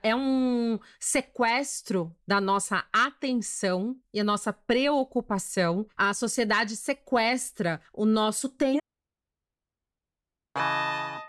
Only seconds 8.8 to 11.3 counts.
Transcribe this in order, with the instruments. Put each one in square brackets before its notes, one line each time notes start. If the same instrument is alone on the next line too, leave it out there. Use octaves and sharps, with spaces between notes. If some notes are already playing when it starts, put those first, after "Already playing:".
[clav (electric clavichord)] C#3 E3 [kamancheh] D#5 A5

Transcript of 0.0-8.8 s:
É um sequestro da nossa atenção e a nossa preocupação. A sociedade sequestra o nosso tempo.